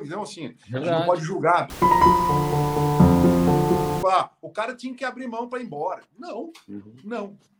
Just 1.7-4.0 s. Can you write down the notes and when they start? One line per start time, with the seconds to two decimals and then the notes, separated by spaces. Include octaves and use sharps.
1.82 F3 B5
1.91 A#5
2.01 F3 B5
2.29 D3
2.53 D3
2.76 D3
3.00 F2
3.24 F3
3.47 D3
3.70 F3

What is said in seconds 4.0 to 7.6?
Ah, o cara tinha que abrir mão para ir embora. Não, uhum. não.